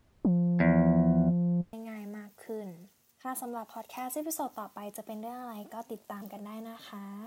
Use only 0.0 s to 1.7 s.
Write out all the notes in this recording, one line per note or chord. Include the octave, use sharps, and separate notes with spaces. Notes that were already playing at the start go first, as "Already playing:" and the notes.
F3
E2